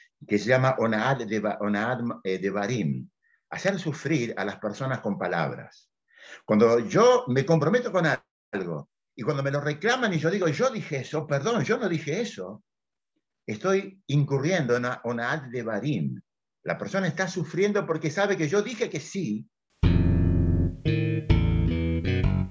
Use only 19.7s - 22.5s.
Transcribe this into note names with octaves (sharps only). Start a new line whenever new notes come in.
D#1 F2 A2 C#3
A2 D#3
A1 E2 D3
E2 E3
F#2 B2
F#1